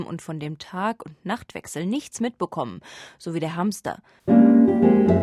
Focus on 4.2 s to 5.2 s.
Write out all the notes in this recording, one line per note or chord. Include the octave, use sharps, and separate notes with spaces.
G3 G#3 A#3 C#4 D4
G4
G#3 A#3 C4 G4
F#2 G#4 E5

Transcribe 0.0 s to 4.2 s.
und von dem Tag- und Nachtwechsel nichts mitbekommen, so wie der Hamster,